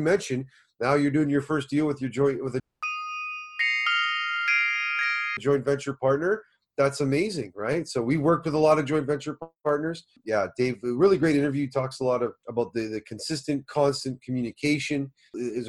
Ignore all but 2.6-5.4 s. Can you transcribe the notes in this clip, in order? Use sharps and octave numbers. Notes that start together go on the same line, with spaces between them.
D#6 D#7
A#6 C7 C#7 F7
D#6 F6 F7 G7
G#6 C7 D7 D#7
G#6 A#6 D7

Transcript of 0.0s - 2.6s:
mentioned now you're doing your first deal with your joint with a